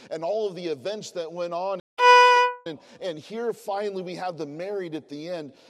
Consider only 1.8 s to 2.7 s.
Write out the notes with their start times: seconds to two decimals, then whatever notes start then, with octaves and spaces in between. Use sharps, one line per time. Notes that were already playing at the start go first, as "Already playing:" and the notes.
2.01 B4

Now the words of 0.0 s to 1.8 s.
and all of the events that went on.